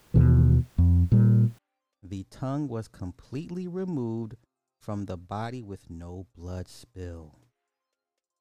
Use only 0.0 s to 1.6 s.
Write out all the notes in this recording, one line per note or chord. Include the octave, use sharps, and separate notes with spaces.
D#2 B2 E3
F2
A#2 G3